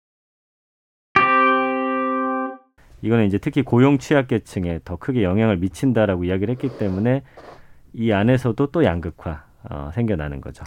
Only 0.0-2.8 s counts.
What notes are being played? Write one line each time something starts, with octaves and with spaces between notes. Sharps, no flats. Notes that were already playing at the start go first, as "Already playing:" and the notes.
C4 G4